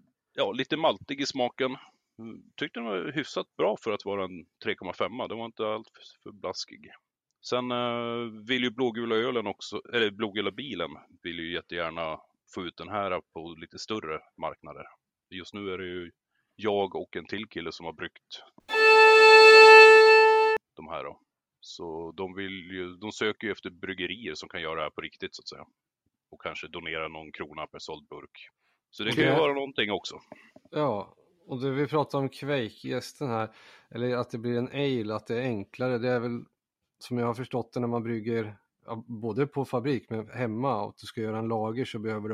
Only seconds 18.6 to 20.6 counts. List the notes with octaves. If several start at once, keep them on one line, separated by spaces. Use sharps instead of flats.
A4 A5